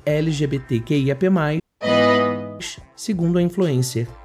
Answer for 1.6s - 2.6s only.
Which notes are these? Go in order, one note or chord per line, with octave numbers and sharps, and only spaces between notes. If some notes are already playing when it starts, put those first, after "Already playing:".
G#2 E3 B3 B4 D#5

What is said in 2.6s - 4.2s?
segundo a influencer.